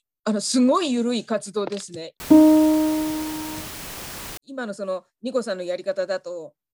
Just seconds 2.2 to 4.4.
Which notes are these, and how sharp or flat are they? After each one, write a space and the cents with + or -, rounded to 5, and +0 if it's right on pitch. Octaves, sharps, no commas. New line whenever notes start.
D#4 -5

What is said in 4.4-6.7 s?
今のそのニコさんのやり方だと、